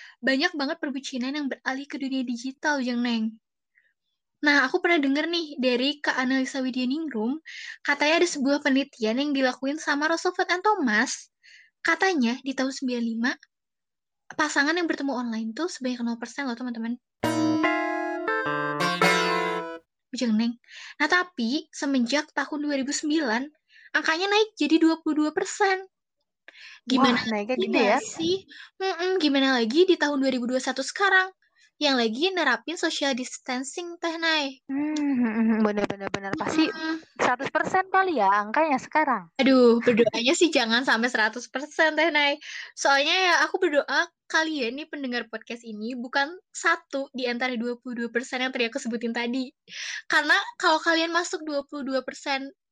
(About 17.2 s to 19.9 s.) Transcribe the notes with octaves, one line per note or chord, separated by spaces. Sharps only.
A#2 D#4 E4
F4 E5 F5 G#5
A4 C5
D3
F3 F4 C5 C#6
F3 F#3 E4 F4 A4 B4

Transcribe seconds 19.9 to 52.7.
Jeng Neng. Nah, tapi semenjak tahun 2009, angkanya naik jadi 22%. Gimana wah naiknya lagi gede ya. sih? Mm-mm, gimana lagi di tahun 2021 sekarang? Yang lagi nerapin social distancing, Teh Nay. Hmm, bener-bener bener. Pasti Mm-mm. 100% kali ya angkanya sekarang. Aduh, berdoanya sih jangan sampai 100% Teh Nay. Soalnya ya aku berdoa kalian nih pendengar podcast ini bukan satu di antara 22% yang tadi aku sebutin tadi. Karena kalau kalian masuk 22%